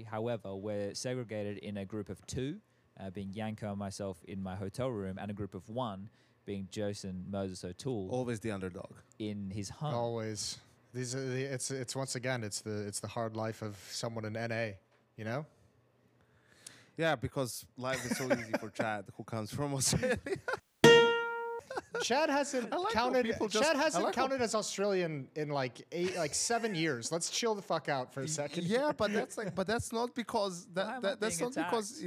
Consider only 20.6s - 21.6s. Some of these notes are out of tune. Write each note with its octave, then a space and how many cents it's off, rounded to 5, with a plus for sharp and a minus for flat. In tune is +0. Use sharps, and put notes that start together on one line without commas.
A#4 +0